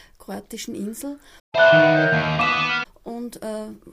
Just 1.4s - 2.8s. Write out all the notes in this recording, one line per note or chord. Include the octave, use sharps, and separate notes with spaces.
C5 D5 E5 F#5 A5 B5 F#6
D#3 B4 F#5
A#4 C#5 G6
D#2 F5
B3 B4 D6 D#6 E7
F6